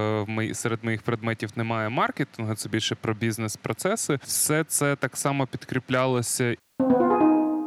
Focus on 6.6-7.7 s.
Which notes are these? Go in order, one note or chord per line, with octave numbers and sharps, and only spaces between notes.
C4
B3
F4
G#4
D#4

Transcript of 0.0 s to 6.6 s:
е, серед моїх предметів немає маркетингу, це більше про бізнес-процеси, все це так само підкріплялося